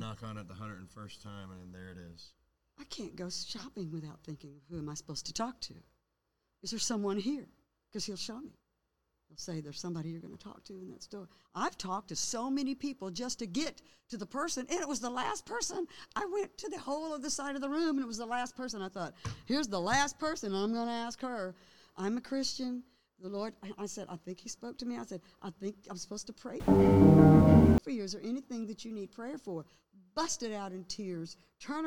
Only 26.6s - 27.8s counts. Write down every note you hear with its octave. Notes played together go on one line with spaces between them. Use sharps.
G2
G2
D#3
D#3
F1
D#2